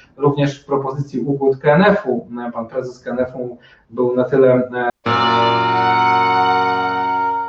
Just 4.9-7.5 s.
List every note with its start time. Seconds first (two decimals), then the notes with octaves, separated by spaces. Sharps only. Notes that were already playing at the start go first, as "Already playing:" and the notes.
5.06 F#2 A#2 A#4 D5
5.67 F#5